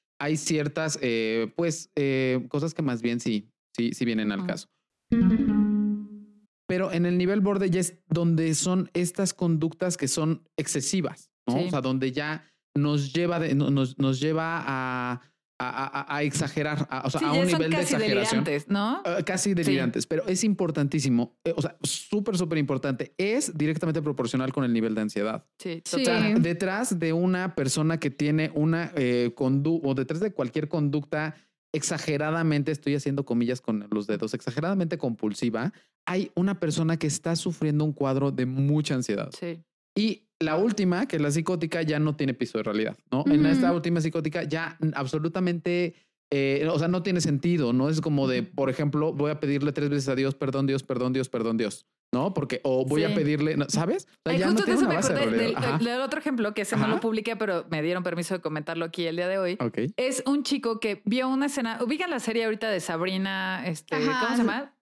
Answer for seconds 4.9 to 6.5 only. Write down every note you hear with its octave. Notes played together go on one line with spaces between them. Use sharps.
A#3
F#3
A3
C#4
G#3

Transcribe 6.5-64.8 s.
Pero en el nivel borde ya es donde son estas conductas que son excesivas, ¿no? Sí. O sea, donde ya nos lleva, de- nos, nos lleva a, a, a- a exagerar, a, o sea, Sí, a ya un son nivel de casi exageración. delirantes, ¿no? Uh, casi delirantes, pero es importantísimo, eh, o sea, súper, súper importante. Es directamente proporcional con el nivel de ansiedad. Sí, Sí. O sea, detrás de una persona que tiene una eh, conducta o detrás de cualquier conducta exageradamente, estoy haciendo comillas con los dedos, exageradamente compulsiva, hay una persona que está sufriendo un cuadro de mucha ansiedad. Sí. Y la última, que es la psicótica, ya no tiene piso de realidad, ¿no? En esta última psicótica ya absolutamente, eh, o sea, no tiene sentido, ¿no? Es como de, por ejemplo, voy a pedirle tres veces a Dios, perdón, Dios, perdón, Dios, perdón, Dios, ¿no? Porque, o voy a pedirle, ¿no? ¿sabes? O sea, Ay, ya justo no de eso me acordé del, otro ejemplo que ese no Ajá. lo publiqué, pero me dieron permiso de comentarlo aquí el día de hoy. Ok. Es un chico que vio una escena. Ubican la serie ahorita de Sabrina, este, Ajá, ¿cómo se llama?